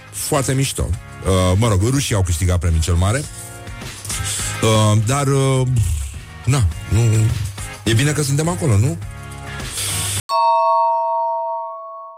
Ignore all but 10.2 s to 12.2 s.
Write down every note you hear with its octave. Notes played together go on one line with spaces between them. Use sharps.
E5 A#5 C#6